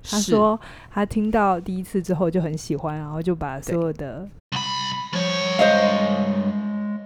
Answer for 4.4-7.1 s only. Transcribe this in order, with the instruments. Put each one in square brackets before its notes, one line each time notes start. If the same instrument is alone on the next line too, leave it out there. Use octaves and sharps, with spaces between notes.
[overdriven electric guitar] C2 B5
[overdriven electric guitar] G2 C#5 [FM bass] F3
[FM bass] G#3 [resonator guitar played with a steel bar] C5 D#5 F5